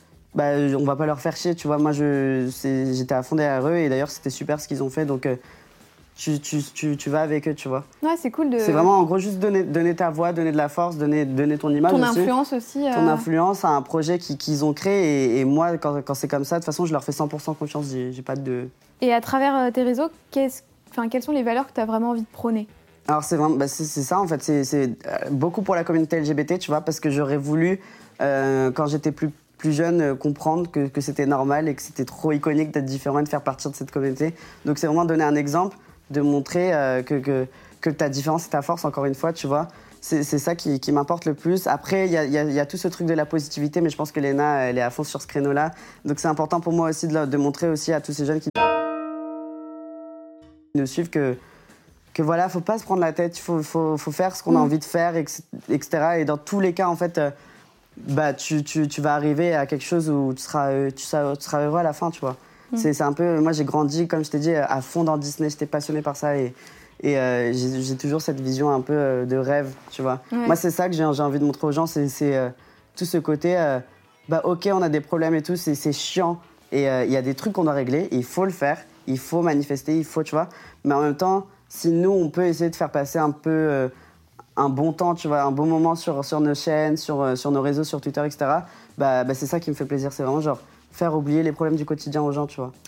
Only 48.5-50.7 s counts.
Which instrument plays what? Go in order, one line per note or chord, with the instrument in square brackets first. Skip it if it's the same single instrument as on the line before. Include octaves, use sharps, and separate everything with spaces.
[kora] D#4 [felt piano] A#4 E5 A#5